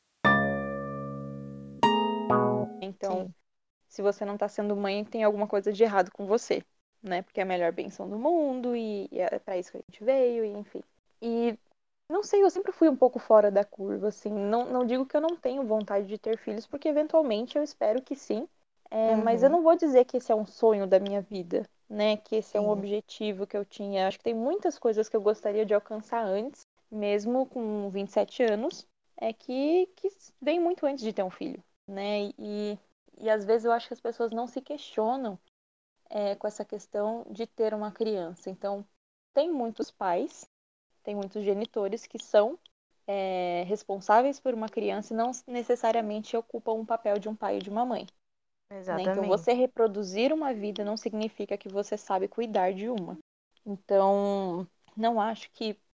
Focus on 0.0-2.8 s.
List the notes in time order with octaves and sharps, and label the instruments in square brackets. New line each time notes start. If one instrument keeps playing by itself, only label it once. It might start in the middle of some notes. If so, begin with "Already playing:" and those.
[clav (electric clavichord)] C#2 [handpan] G#3 [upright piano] D6 A6
[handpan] A3 B3 G#4 [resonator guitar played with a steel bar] A#5
[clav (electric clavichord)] B2 G#3 [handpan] F#5